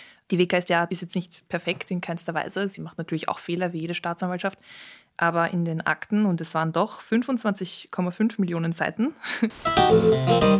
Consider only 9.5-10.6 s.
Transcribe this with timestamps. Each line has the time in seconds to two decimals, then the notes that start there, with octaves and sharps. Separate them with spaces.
9.65 E4 E5
9.77 D#4 F#4 G4 G5 A5 D6
9.90 A1 F2
10.12 C3
10.27 F3 A#3 C4
10.41 D#3 G3 C5 D5 D#5 D6